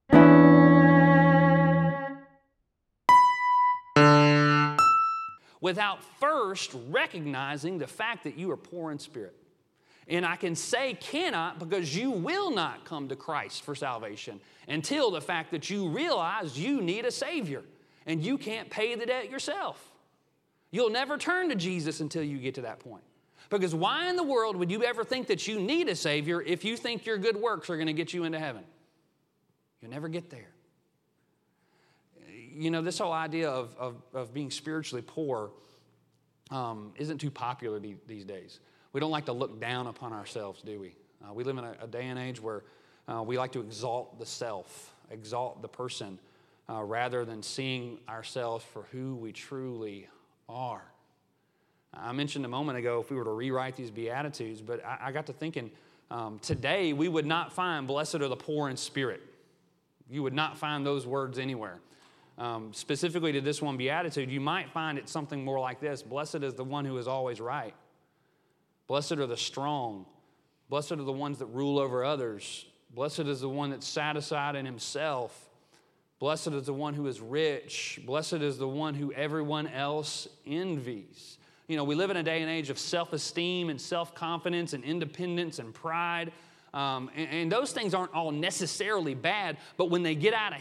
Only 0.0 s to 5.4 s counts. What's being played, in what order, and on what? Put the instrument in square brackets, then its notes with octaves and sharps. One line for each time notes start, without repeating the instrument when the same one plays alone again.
[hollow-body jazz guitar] E2 B3 E4 [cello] C#4 [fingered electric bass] D4
[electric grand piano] B5
D3
E6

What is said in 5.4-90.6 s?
without first recognizing the fact that you are poor in spirit. And I can say cannot because you will not come to Christ for salvation until the fact that you realize you need a Savior and you can't pay the debt yourself. You'll never turn to Jesus until you get to that point. Because why in the world would you ever think that you need a Savior if you think your good works are going to get you into heaven? You'll never get there. You know, this whole idea of, of, of being spiritually poor um, isn't too popular these days. We don't like to look down upon ourselves, do we? Uh, we live in a, a, day and age where uh, we like to exalt the self, exalt the person, uh, rather than seeing ourselves for who we truly are. I mentioned a moment ago if we were to rewrite these Beatitudes, but I, I got to thinking um, today we would not find, Blessed are the poor in spirit. You would not find those words anywhere. Um, specifically to this one beatitude, you might find it something more like this Blessed is the one who is always right. Blessed are the strong. Blessed are the ones that rule over others. Blessed is the one that's satisfied in himself. Blessed is the one who is rich. Blessed is the one who everyone else envies. You know, we live in a day and age of self esteem and self confidence and independence and pride. Um, and, and, those things aren't all necessarily bad, but when they get out of